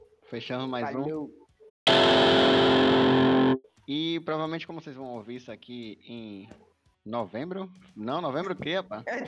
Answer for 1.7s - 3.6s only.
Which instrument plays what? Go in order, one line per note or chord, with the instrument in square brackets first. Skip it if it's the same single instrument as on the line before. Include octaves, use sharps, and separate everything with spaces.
[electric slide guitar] C4 F4 G4 A4 C#5 E5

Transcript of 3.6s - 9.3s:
E provavelmente, como vocês vão ouvir isso aqui em novembro? Não, novembro o quê, rapaz?